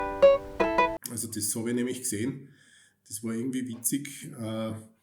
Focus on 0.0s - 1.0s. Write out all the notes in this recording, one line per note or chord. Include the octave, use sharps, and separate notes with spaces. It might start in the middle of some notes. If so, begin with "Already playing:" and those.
Already playing: D4 G4 B4
C#5
E4 A4 B4
B4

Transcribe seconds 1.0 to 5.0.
Also das habe ich nämlich gesehen. Das war irgendwie witzig. Äh,